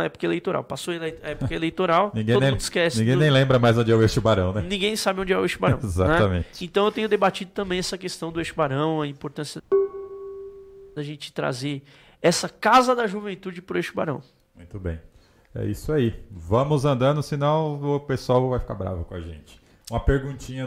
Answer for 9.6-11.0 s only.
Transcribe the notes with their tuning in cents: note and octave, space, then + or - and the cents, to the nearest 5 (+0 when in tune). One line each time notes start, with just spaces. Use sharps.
G4 +0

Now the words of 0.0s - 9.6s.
época eleitoral. Passou a época eleitoral, ninguém todo nem, mundo esquece. Ninguém do... nem lembra mais onde é o Eixo Barão, né? Ninguém sabe onde é o Eixo Barão. Exatamente. Né? Então eu tenho debatido também essa questão do Eixo Barão, a importância